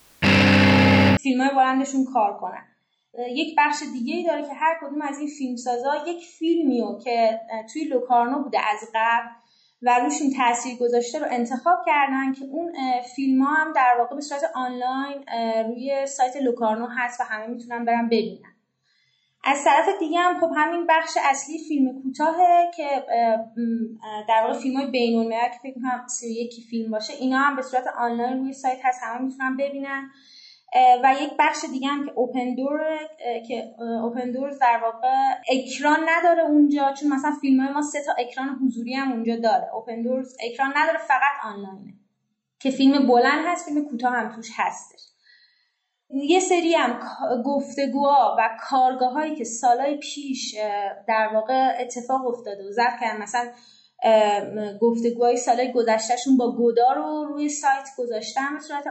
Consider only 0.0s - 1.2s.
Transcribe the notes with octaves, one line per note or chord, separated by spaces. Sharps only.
G2 D3 G3 C4 D4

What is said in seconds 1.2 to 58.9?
فیلم های بلندشون کار کنن. یک بخش دیگه ای داره که هر کدوم از این فیلمسازا یک فیلمیو که توی لوکارنو بوده از قبل و روشون تاثیر گذاشته رو انتخاب کردن که اون فیلم ها هم در واقع به صورت آنلاین روی سایت لوکارنو هست و همه می‌تونن برن ببینن. از طرف دیگه هم خب همین بخش اصلی فیلم کوتاهه که در واقع فیلم های بین که فکر کنم سری یکی فیلم باشه اینا هم به صورت آنلاین روی سایت هست همه می‌تونن ببینن. و یک بخش دیگه هم که اوپن دور که اوپن دور در واقع اکران نداره اونجا چون مثلا فیلم های ما سه تا اکران حضوری هم اونجا داره. اوپن دور اکران نداره فقط آنلاینه. که فیلم بلند هست فیلم کوتاه هم توش هستش. یه سری هم گفتگوها و کارگاه هایی که سالهای پیش در واقع اتفاق افتاده و ضبط کردن. مثلا گفتگوهای سالهای گذشتهشون با گودا رو روی سایت گذاشتن به صورت